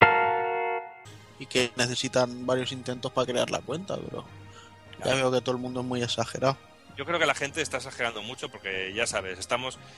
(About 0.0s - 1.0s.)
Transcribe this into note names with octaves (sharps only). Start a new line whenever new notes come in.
F#4 A#4 F5 A5 F6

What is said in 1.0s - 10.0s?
y que necesitan varios intentos para crear la cuenta, pero ya veo que todo el mundo es muy exagerado. Yo creo que la gente está exagerando mucho porque ya sabes, estamos